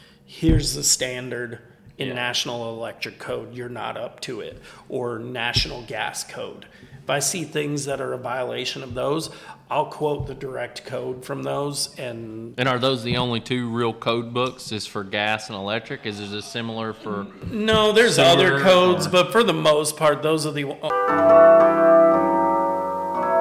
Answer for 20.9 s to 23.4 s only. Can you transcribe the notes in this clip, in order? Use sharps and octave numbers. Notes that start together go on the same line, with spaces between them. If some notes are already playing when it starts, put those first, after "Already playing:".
Already playing: G4 B4
G2 E3 A4
B4
F#4 A4
E4 G4
F#2 F#3
B2 F#3 F#4
E4